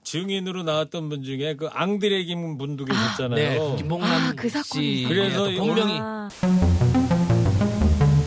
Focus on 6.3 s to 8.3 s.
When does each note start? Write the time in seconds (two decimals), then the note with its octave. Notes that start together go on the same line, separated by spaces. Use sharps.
6.43 F#3
6.62 F2
6.81 B2
6.94 C4
7.11 F3
7.30 A#2
7.46 G2
7.61 G#3
7.81 D#2
8.01 D3